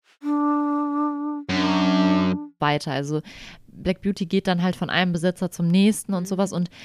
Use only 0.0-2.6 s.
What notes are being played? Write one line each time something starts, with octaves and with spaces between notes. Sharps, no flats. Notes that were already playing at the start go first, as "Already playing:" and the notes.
D4
F#2 D4